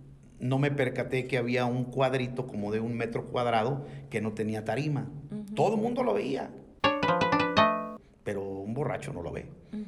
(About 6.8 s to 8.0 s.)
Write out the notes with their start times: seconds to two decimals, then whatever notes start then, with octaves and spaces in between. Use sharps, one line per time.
6.84 D4 C#5
7.03 B4
7.08 F3
7.21 B4
7.32 D4
7.39 B4
7.57 A3 D#5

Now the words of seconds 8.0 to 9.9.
pero un borracho no lo ve.